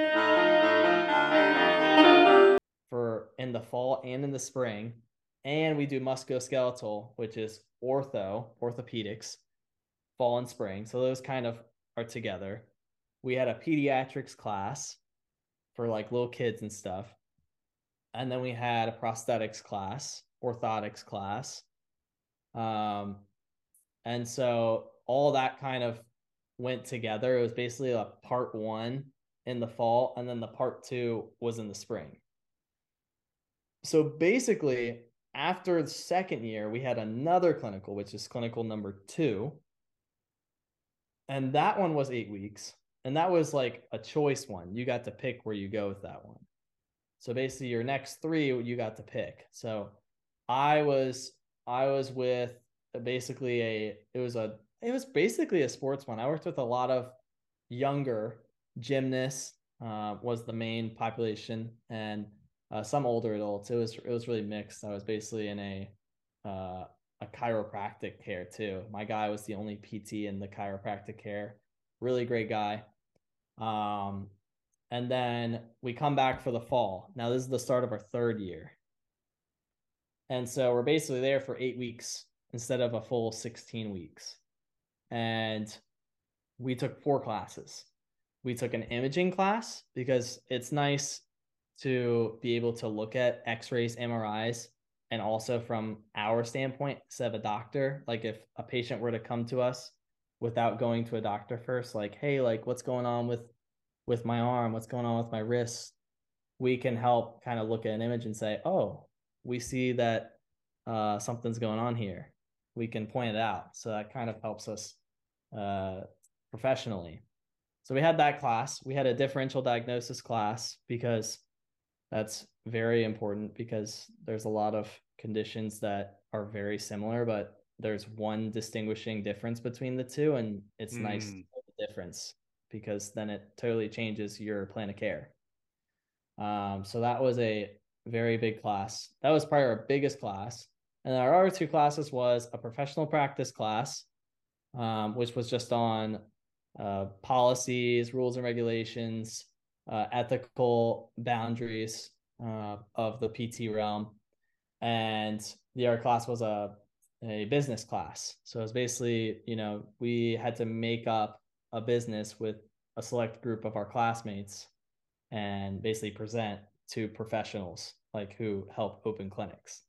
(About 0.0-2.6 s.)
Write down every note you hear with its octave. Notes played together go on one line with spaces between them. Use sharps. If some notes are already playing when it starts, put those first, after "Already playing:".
Already playing: D#4
A2
F3
A2
F3
D2 D4
D3 G3 D#4
F2
D#3 G3
D#4
D2 F4
C3 G3 G4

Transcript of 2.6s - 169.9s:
for in the fall and in the spring. And we do musculoskeletal, which is ortho, orthopedics, fall and spring. So those kind of are together. We had a pediatrics class for like little kids and stuff. And then we had a prosthetics class, orthotics class. Um, and so all that kind of went together. It was basically a part one in the fall, and then the part two was in the spring. So basically, after the second year, we had another clinical, which is clinical number two. And that one was eight weeks. And that was like a choice one. You got to pick where you go with that one. So basically, your next three, you got to pick. So I was I was with basically a it was a it was basically a sports one. I worked with a lot of younger gymnasts. Uh, was the main population and uh, some older adults. It was it was really mixed. I was basically in a uh, a chiropractic care too. My guy was the only PT in the chiropractic care. Really great guy. Um, and then we come back for the fall. Now this is the start of our third year. And so we're basically there for eight weeks instead of a full 16 weeks. And we took four classes. We took an imaging class because it's nice to be able to look at x-rays, MRIs, and also from our standpoint, instead of a doctor, like if a patient were to come to us without going to a doctor first, like, hey, like what's going on with with my arm, what's going on with my wrist, we can help kind of look at an image and say, oh, we see that uh, something's going on here. We can point it out. So that kind of helps us uh, professionally. So we had that class. We had a differential diagnosis class because that's very important because there's a lot of conditions that are very similar, but there's one distinguishing difference between the two. And it's mm. nice to know the difference because then it totally changes your plan of care. Um, so that was a very big class. That was probably our biggest class. And our other two classes was a professional practice class, um, which was just on uh, policies, rules and regulations, uh, ethical boundaries uh, of the PT realm. And the other class was a, a business class. So it was basically, you know, we had to make up a business with a select group of our classmates and basically present to professionals like who help open clinics.